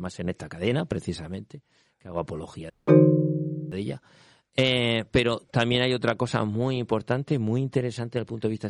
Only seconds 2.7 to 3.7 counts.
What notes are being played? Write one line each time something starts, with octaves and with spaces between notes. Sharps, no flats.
D3 E3 D#4 F#4 A#4 C5